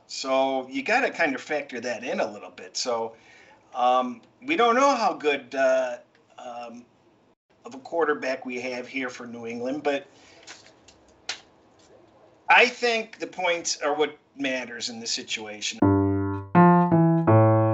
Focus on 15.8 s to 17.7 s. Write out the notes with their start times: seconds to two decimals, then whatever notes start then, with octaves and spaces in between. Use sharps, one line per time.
15.82 G2
16.55 F3
16.91 E3
17.27 A2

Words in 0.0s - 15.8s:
So you got to kind of factor that in a little bit. So um, we don't know how good uh, um, of a quarterback we have here for New England, but I think the points are what matters in this situation.